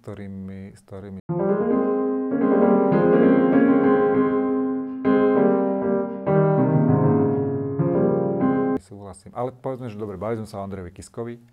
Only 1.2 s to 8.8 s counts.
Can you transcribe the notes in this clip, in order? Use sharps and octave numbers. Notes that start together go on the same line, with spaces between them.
F3
G3
G#3
A#3
G#3 C4
A#3 C#4
G#3 C4
G3 A#3
G3 A#3
F3 G#3
G#3 C4
A#3 C#4
G#3 C4
A#3 C#4
G#3 C4
G#3 C4
G#3 C4
G#3 C4
G3 A#3
G3 A#3
D#3 G3
C3 D#3
A#2 C#3
G#2 C3
A#2 C#3
C#3 F3
G3 A#3
G#3 C4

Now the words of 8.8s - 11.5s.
súhlasím. Ale povedzme, že dobre, bavili sme sa o Andrejovi Kiskovi.